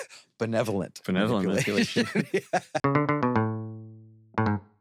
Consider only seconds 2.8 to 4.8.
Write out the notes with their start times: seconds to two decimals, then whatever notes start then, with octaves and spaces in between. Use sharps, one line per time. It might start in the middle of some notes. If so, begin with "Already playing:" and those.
2.84 C#3
2.95 D3
3.09 D3
3.23 B2
3.36 A2
4.38 A2
4.46 G#2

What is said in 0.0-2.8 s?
benevolent, Benevolent Yeah.